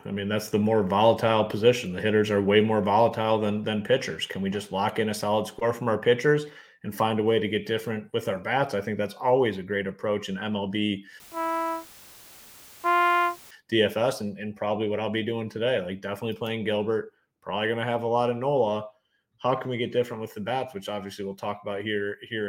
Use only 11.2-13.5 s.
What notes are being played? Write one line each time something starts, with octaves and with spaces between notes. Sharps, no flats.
E4
F4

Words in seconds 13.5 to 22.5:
DFS, and, and probably what I'll be doing today. Like, definitely playing Gilbert. Probably going to have a lot of Nola how can we get different with the bats, which obviously we'll talk about here here